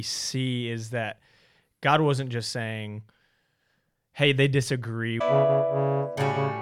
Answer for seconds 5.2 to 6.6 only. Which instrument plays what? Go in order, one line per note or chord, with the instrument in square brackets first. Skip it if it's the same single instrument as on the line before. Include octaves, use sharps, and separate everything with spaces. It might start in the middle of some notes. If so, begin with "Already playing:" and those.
Already playing: [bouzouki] B3 E4 B4 D5
[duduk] C#3
C#3
C#3
[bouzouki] A2 G3 C#4 F#4 [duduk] C#3
[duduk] C#3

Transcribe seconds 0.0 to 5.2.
see is that God wasn't just saying, "Hey, they disagree